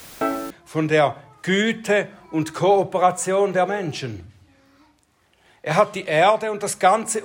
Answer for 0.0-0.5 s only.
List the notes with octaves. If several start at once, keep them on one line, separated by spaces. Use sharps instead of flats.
C#4 E4 A4 E5 G5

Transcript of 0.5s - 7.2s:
von der Güte und Kooperation der Menschen. Er hat die Erde und das ganze